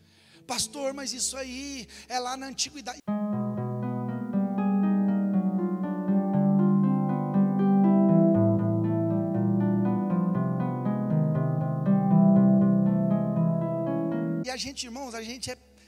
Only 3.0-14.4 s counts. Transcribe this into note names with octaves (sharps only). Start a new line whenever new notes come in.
G#3
B2
B2
B3
A#3
G3
G#4
D#4
A#3
F#3
F4
D4
G3
D3
F4
C4
B3
G3
G4
E4
E3
A2
A2
A3
G3
A#2
D4
B3
F3
C3
B3
G#3
D#3
C3
C3
G3
E3
C3
C3
A3
G#3
E3
E4
C#4
A#3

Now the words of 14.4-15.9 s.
E a gente, irmãos, a gente é,